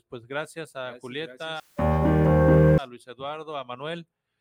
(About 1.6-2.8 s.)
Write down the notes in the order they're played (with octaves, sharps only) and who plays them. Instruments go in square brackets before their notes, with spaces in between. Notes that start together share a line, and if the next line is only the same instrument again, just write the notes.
[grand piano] D#2 [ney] D5
[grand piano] D#3 G3 [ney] D5
[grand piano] D#2 [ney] C5
[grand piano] D#3 G3